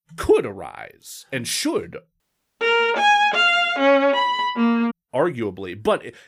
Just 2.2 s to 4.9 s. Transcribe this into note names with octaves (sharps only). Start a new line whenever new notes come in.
A#4
G#5
F5
C#4
B5
A#3